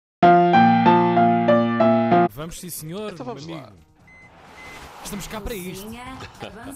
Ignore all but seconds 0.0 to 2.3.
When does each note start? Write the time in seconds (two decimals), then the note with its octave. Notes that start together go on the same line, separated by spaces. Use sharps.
0.22 F3 F5
0.53 A#2 G5
0.86 F3 A5
1.16 A#2 F5
1.48 A#2 D5
1.80 A#2 E5
2.11 F3 F5